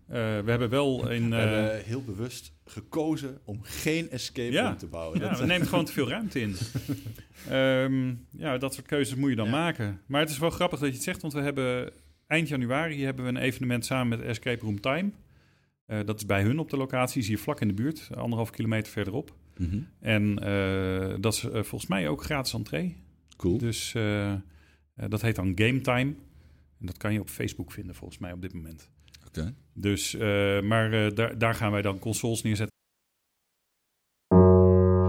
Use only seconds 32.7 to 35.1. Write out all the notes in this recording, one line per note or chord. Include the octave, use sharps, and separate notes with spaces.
F#2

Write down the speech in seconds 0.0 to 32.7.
we hebben wel in... We eh, hebben heel bewust gekozen om geen escape Ja. room te bouwen. Ja, Dat- we neemt gewoon te veel ruimte in. Ehm, ja, dat soort keuzes moet je dan Ja. maken. Maar het is wel grappig dat je het zegt, want we hebben eind januari hebben we een evenement samen met Escape Room Time. Dat is bij hun op de locatie, is hier vlak in de buurt, anderhalf kilometer verderop. Mhm. En dat is volgens mij ook gratis entree. Cool. Dus eh, eh, dat heet dan Game Time. En dat kan je op Facebook vinden volgens mij op dit moment. Oké. Dus, eh, maar daar, daar gaan wij dan consoles neerzetten.